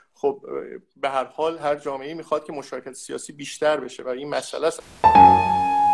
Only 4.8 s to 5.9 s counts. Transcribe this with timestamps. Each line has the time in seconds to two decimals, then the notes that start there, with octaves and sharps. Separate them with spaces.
5.04 A5
5.15 F#2 G#5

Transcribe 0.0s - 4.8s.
خب به هر حال هر جامعه می‌خواد که مشارکت سیاسی بیشتر بشه و این مسئله است.